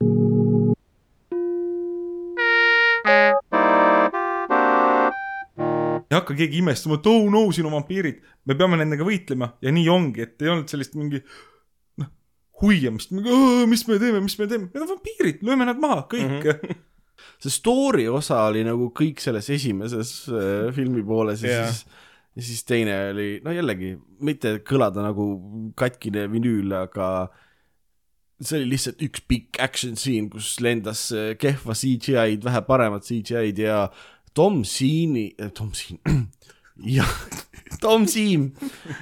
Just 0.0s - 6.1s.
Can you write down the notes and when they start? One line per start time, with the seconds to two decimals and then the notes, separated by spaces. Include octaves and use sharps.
0.01 A#2 D3 F#3 A#3 G#4
1.32 F4
2.38 A#4
3.05 G#3 C#5 G#5 D#6
3.53 G3 A#3 D#4 E4 C5 D5
4.13 F4 G4
4.50 A#3 C4 D4 F#4 G4 C5
5.11 G5
5.58 A#2 D#3